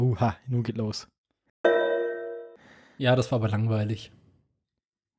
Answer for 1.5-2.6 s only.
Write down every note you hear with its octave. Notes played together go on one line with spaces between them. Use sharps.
F4 A#4 C#5 E5